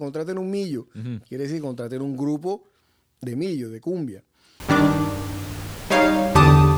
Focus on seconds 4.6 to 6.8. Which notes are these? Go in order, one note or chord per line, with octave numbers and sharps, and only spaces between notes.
G2 D#3 D4 D6
G3 D#4 C#5 F5
E2 D3 G4 A5 D6 D#6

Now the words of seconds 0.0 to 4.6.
contraten un millo. Uh -huh. Quiere decir, contraten un grupo de millo, de cumbia.